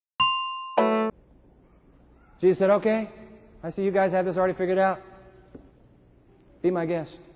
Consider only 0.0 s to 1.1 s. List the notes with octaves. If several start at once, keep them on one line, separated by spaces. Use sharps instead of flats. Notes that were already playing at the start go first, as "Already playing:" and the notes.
C6 F7
F#3 A3 E4 B4